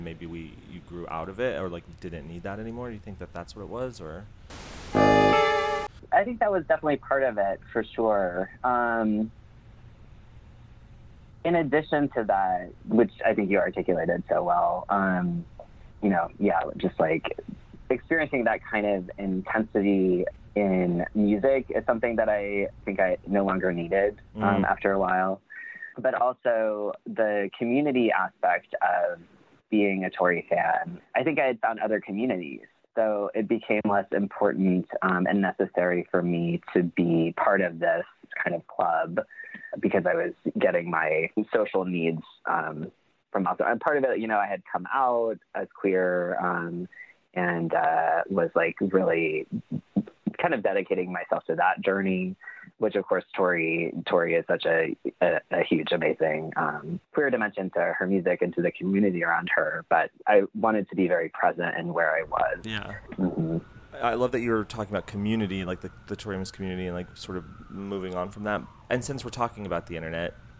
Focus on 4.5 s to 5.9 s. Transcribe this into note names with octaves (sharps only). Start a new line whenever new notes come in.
G#1 G#4 D5
A4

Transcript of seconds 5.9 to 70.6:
I think that was definitely part of it for sure. Um, in addition to that, which I think you articulated so well, um, you know, yeah, just like experiencing that kind of intensity in music is something that I think I no longer needed um, Mm. after a while. But also the community aspect of being a Tori fan, I think I had found other communities. So it became less important um, and necessary for me to be part of this kind of club because I was getting my social needs um, from outside. And part of it, you know, I had come out as queer um, and uh, was like really kind of dedicating myself to that journey. Which, of course, Tori Tori is such a a, a huge, amazing um, queer dimension to her music and to the community around her. But I wanted to be very present in where I was. Yeah. hmm I love that you were talking about community, like the, the Tori Amos community, and like sort of moving on from that. And since we're talking about the internet,